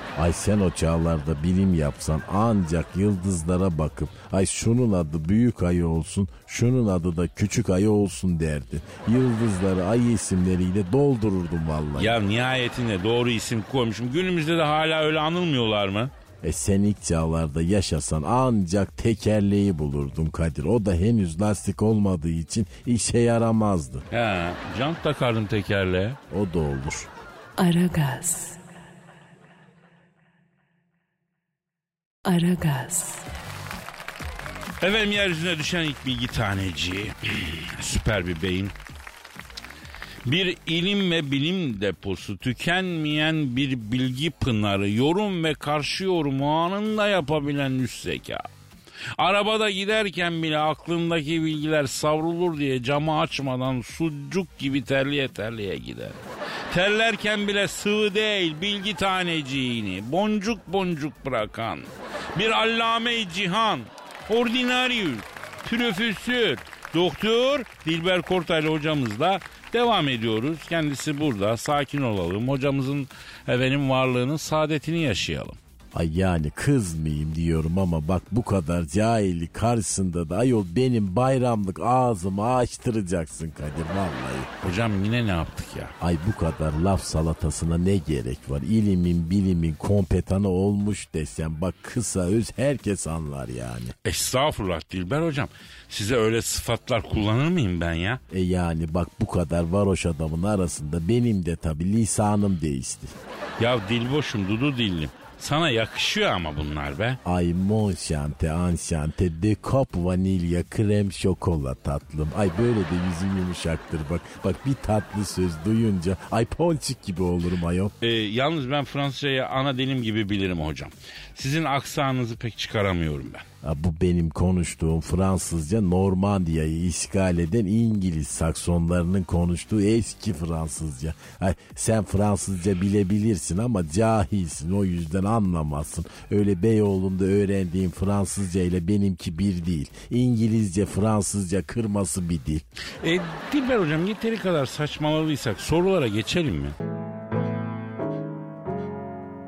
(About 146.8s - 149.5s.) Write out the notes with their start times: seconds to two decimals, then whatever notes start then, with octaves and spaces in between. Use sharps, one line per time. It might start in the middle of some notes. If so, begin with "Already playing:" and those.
Already playing: A2 E3 G#3
147.32 A2 E3 B3
147.99 D#3 G#3 C#4 E4
148.66 F#2 C#3 G#3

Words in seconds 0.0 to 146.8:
Ay sen o çağlarda bilim yapsan ancak yıldızlara bakıp ay şunun adı büyük ayı olsun şunun adı da küçük ayı olsun derdi. Yıldızları ay isimleriyle doldururdum vallahi. Ya nihayetinde doğru isim koymuşum. Günümüzde de hala öyle anılmıyorlar mı? E sen ilk çağlarda yaşasan ancak tekerleği bulurdun Kadir. O da henüz lastik olmadığı için işe yaramazdı. He, jant takardım tekerleğe. O da olur. Aragaz. Aragaz. Efendim yeryüzüne düşen ilk bilgi taneci. Süper bir beyin. Bir ilim ve bilim deposu, tükenmeyen bir bilgi pınarı, yorum ve karşı yorumu anında yapabilen üst zeka. Arabada giderken bile aklındaki bilgiler savrulur diye camı açmadan sucuk gibi terliye terliye gider. Terlerken bile sıvı değil bilgi taneciğini boncuk boncuk bırakan bir allame cihan, ordinarius, profesör, doktor Dilber Kortaylı hocamızla devam ediyoruz. Kendisi burada sakin olalım hocamızın efendim varlığının saadetini yaşayalım. Ay yani kızmayayım diyorum ama bak bu kadar cahillik karşısında da ayol benim bayramlık ağzımı açtıracaksın Kadir vallahi. Hocam yine ne yaptık ya? Ay bu kadar laf salatasına ne gerek var? İlimin bilimin kompetanı olmuş desem bak kısa öz herkes anlar yani. Estağfurullah Dilber hocam. Size öyle sıfatlar kullanır mıyım ben ya? E yani bak bu kadar varoş adamın arasında benim de tabi lisanım değişti. Ya dilboşum dudu dillim. Sana yakışıyor ama bunlar be. Ay monşante anşante dekop vanilya krem şokola tatlım. Ay böyle de yüzüm yumuşaktır bak. Bak bir tatlı söz duyunca ay ponçik gibi olurum ayol. Ee, yalnız ben Fransızcayı ana dilim gibi bilirim hocam. Sizin aksanınızı pek çıkaramıyorum ben. Bu benim konuştuğum Fransızca Normandiya'yı işgal eden İngiliz Saksonlarının konuştuğu eski Fransızca. Ay, sen Fransızca bilebilirsin ama cahilsin o yüzden anlamazsın. Öyle Beyoğlu'nda öğrendiğin Fransızca ile benimki bir değil. İngilizce Fransızca kırması bir dil. E, Dilber hocam yeteri kadar saçmaladıysak sorulara geçelim mi?